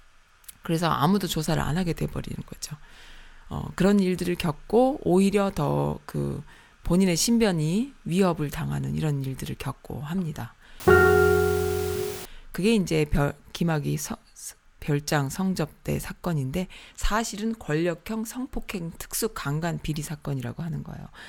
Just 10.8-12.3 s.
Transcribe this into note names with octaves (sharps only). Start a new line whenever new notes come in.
F2 F#4 G#4 F#5 F6